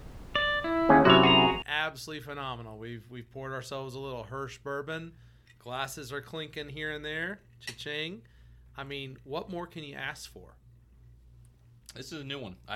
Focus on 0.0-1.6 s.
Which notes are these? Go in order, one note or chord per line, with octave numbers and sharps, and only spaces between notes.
D5
E4
D#2 C#4 G#4
F#2 C3 E4 F#4 C#5
F#4 G#4 A#5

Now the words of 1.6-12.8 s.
absolutely phenomenal. We've we've poured ourselves a little Hirsch bourbon. Glasses are clinking here and there. Cha-ching. I mean, what more can you ask for? This is a new one. I